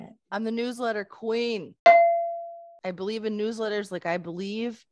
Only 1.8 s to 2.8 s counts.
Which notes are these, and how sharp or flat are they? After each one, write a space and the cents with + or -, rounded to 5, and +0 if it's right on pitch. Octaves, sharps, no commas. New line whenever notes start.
F5 -45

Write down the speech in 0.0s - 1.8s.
it? I'm the newsletter queen.